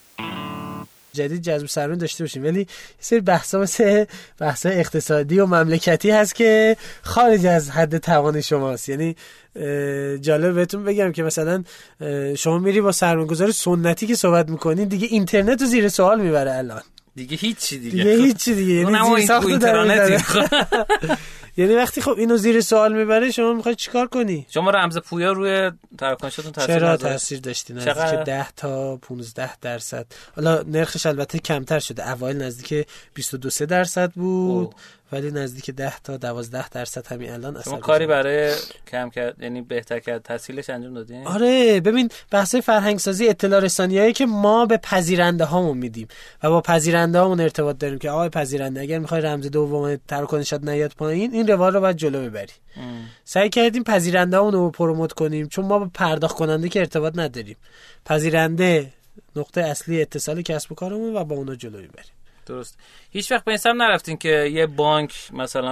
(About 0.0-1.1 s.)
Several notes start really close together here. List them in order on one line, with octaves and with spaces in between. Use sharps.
A2 E3 F#2 F#3 D3